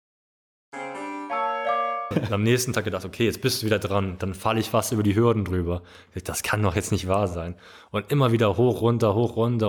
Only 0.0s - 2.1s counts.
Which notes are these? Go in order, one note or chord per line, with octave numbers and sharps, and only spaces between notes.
C#3 C4
G3 D4
A#3 C#5 F5 A5 E6
D5 F5 D6